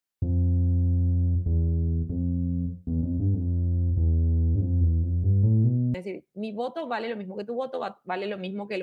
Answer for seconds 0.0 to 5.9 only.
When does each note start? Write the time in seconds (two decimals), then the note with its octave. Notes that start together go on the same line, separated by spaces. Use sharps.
0.22 F2
1.46 E2
2.10 F2
2.87 E2
3.03 F2
3.20 G2
3.34 F2
3.97 E2
4.55 G2
4.60 F2
4.81 E2
5.02 F2
5.23 G2
5.43 A2
5.64 B2